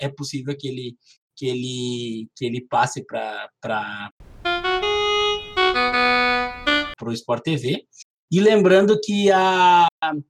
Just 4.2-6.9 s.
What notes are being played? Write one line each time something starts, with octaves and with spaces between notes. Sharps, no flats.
F4
F#4
G#4
F#4
B3
B3
D4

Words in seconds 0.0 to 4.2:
é possível que ele, que ele, que ele passe para